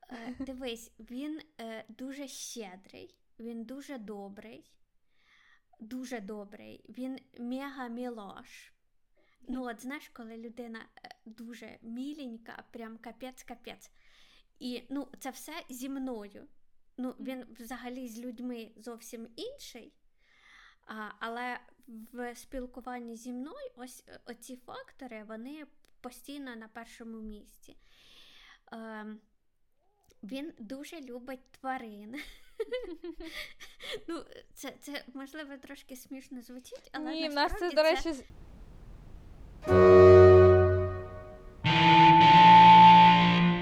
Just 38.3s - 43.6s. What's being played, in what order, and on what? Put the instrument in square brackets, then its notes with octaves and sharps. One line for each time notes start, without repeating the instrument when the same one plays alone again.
[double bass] F#2 [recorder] F#4 [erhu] D#5
[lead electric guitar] D#3 E3 [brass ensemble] A5
[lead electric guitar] F3 D4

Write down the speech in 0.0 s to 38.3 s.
Е, дивись, він е, дуже щедрий, він дуже добрий, дуже добрий, він мега мілош. Ну, от знаєш, коли людина е, дуже міленька, прям капець-капець. І ну, це все зі мною. Ну, Він взагалі з людьми зовсім інший. А, Але в спілкуванні зі мною ось оці фактори вони постійно на першому місці. Е, він дуже любить тварин. Ну, Це, це, можливо, трошки смішно звучить, але Ні, в нас це, до речі,